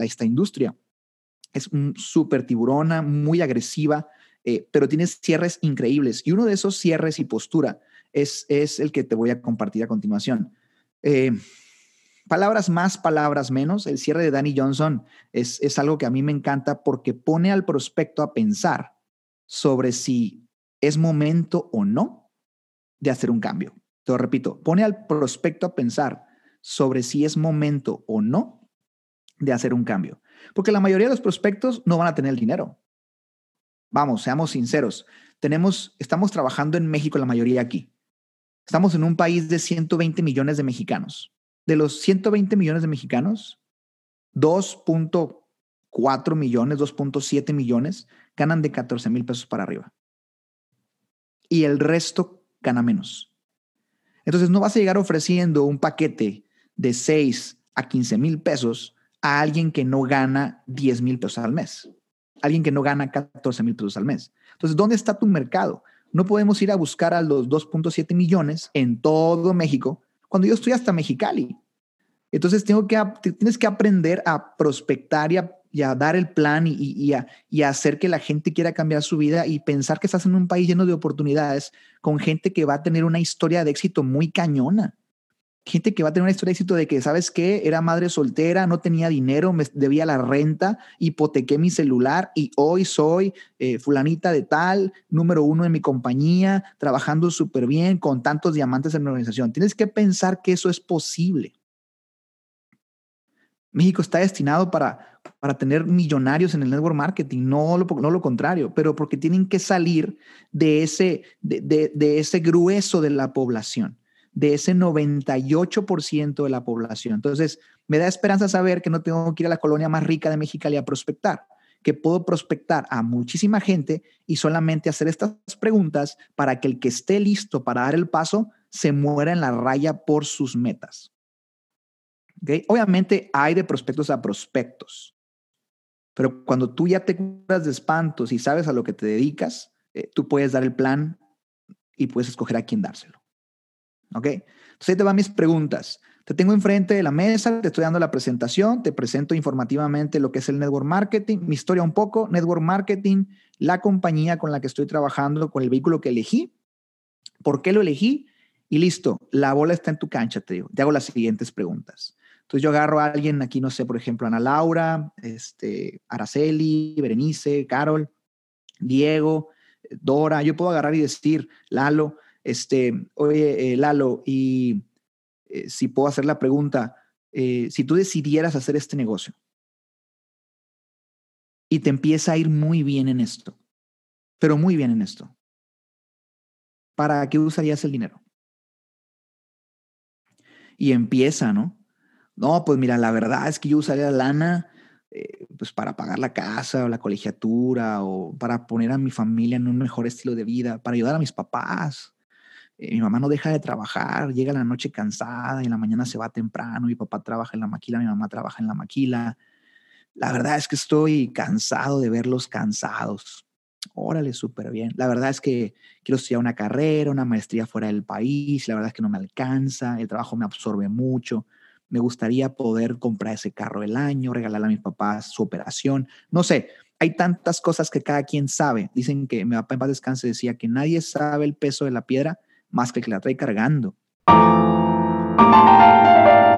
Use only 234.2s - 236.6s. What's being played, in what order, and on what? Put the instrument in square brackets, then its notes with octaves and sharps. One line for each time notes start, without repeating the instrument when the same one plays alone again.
[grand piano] F2 E3 A3 A#5 D6
A2 G3 A#3 A#5 D6
A5 C6
G5 A#5
F5 A5
G5
F5
E5
D5 F5
F5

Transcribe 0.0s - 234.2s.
esta industria. es súper tiburona, muy agresiva, eh, pero tiene cierres increíbles. Y uno de esos cierres y postura es, es el que te voy a compartir a continuación. Eh, palabras más, palabras menos. El cierre de Danny Johnson es, es algo que a mí me encanta porque pone al prospecto a pensar sobre si es momento o no de hacer un cambio. Te lo repito, pone al prospecto a pensar sobre si es momento o no de hacer un cambio. Porque la mayoría de los prospectos no van a tener el dinero. Vamos, seamos sinceros. Tenemos, estamos trabajando en México la mayoría aquí. Estamos en un país de 120 millones de mexicanos. De los 120 millones de mexicanos, 2.4 millones, 2.7 millones ganan de 14 mil pesos para arriba. Y el resto gana menos. Entonces no vas a llegar ofreciendo un paquete de 6 a 15 mil pesos a alguien que no gana 10 mil pesos al mes, alguien que no gana 14 mil pesos al mes. Entonces, ¿dónde está tu mercado? No podemos ir a buscar a los 2.7 millones en todo México cuando yo estoy hasta Mexicali. Entonces, tengo que, tienes que aprender a prospectar y a, dar el plan y, a hacer que la gente quiera cambiar su vida y pensar que estás en un país lleno de oportunidades con gente que va a tener una historia de éxito muy cañona gente que va a tener una historia de éxito de que, ¿sabes qué? Era madre soltera, no tenía dinero, me debía la renta, hipotequé mi celular y hoy soy eh, fulanita de tal, número uno en mi compañía, trabajando súper bien, con tantos diamantes en la organización. Tienes que pensar que eso es posible. México está destinado para, para tener millonarios en el network marketing, no lo, no lo contrario, pero porque tienen que salir de ese, de, de ese grueso de la población de ese 98% de la población. Entonces, me da esperanza saber que no tengo que ir a la colonia más rica de Mexicali a prospectar, que puedo prospectar a muchísima gente y solamente hacer estas preguntas para que el que esté listo para dar el paso se muera en la raya por sus metas. Obviamente hay de prospectos a prospectos, pero cuando tú ya te curas de espantos y sabes a lo que te dedicas, eh, tú puedes dar el plan y puedes escoger a quién dárselo. ¿Ok? Entonces ahí te van mis preguntas. Te tengo enfrente de la mesa, te estoy dando la presentación, te presento informativamente lo que es el network marketing, mi historia un poco, network marketing, la compañía con la que estoy trabajando, con el vehículo que elegí, por qué lo elegí y listo, la bola está en tu cancha, te digo. Te hago las siguientes preguntas. Entonces yo agarro a alguien aquí, no sé, por ejemplo, Ana Laura, este, Araceli, Berenice, Carol, Diego, Dora, yo puedo agarrar y decir, Lalo, este, oye, eh, Lalo, y eh, si puedo hacer la pregunta, eh, si tú decidieras hacer este negocio y te empieza a ir muy bien en esto, pero muy bien en esto, ¿para qué usarías el dinero? Y empieza, ¿no? No, pues mira, la verdad es que yo usaría la lana pues para pagar la casa o la colegiatura o para poner a mi familia en un mejor estilo de vida, para ayudar a mis papás, mi mamá no deja de trabajar, llega la noche cansada y la mañana se va temprano, mi papá trabaja en la maquila, mi mamá trabaja en la maquila. La verdad es que estoy cansado de verlos cansados. Órale, súper bien. La verdad es que quiero estudiar una carrera, una maestría fuera del país. La verdad es que no me alcanza. El trabajo me absorbe mucho. Me gustaría poder comprar ese carro el año, regalarle a mis papás su operación. No sé, hay tantas cosas que cada quien sabe. Dicen que mi papá en paz descanse decía que nadie sabe el peso de la piedra más que el que la trae cargando.